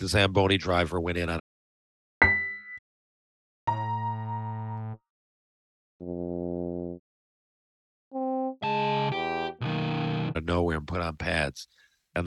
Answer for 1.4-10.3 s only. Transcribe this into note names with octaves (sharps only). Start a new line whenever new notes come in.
B6
A2 A#5
F2
C4
C#3 G#3 A5
E2 G4
B1 D#3 A#3